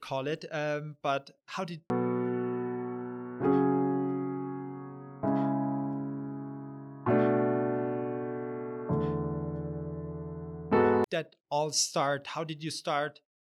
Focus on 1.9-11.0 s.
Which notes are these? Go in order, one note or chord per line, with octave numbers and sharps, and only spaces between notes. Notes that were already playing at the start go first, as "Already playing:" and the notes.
Already playing: B2 F#3 B3 F#4 A4
C#3 F#3 C#4 G#4
C#3 G#3 C#4 E4
B2 A3 D4
E2 D3 A3 D4 A4
G#2 G#3 B3 F#4 A4